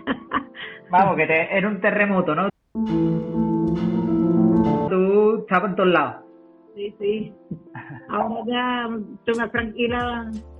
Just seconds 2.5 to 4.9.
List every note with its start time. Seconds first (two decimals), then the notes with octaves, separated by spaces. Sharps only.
2.75 A3
2.89 E3
3.04 E4
3.19 E3
3.34 A3
3.48 E3
3.63 F3
3.79 A2
3.93 A#3
4.07 E4
4.22 F3
4.37 A2
4.52 A3
4.66 D3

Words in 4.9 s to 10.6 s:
Tú estabas en todos lados. Sí, sí. Ahora ya estoy más tranquila